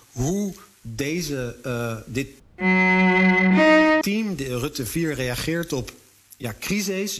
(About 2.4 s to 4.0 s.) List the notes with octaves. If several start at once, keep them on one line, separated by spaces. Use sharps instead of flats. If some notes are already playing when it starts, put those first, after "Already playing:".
F#3
D#4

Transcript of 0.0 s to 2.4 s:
hoe deze, uh, dit